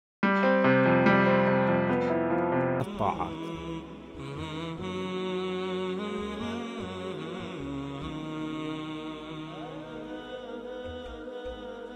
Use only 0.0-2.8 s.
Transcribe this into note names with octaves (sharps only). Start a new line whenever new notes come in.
G3
C4
C3
F2
G3
C4
C3
F2
B3
E4
F3
C3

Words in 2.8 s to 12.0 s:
الطاعات.